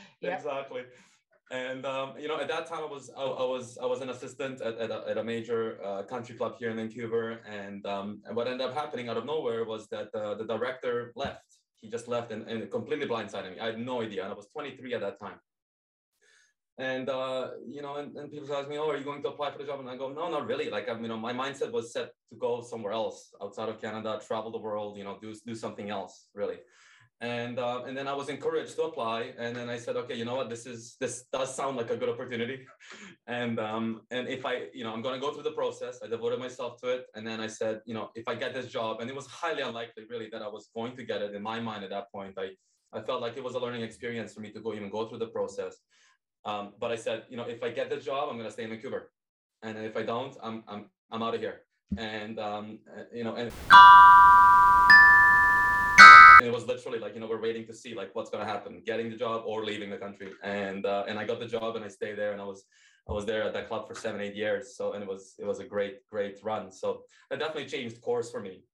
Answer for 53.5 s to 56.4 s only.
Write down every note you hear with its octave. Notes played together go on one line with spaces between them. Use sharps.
B5 D6 F6 G6
A6
D#6 E6 F#6 G6 B6 C#7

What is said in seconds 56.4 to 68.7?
it was literally like you know we're waiting to see like what's going to happen, getting the job or leaving the country, and uh, and I got the job and I stayed there and I was I was there at that club for seven eight years, so and it was it was a great great run, so it definitely changed course for me.